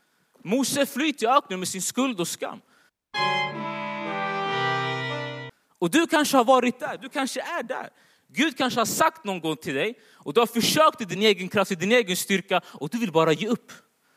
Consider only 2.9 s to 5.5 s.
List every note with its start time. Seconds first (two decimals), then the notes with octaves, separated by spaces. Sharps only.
3.14 D3 F#3 G3 G#5 C6
3.53 G#3 D4 E4
4.06 E3 G4
4.49 C3 A#4 B4
5.10 D4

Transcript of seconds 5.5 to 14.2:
Och du kanske har varit där, du kanske är där. Gud kanske har sagt någon gång till dig och du har försökt i din egen kraft, i din egen styrka och du vill bara ge upp.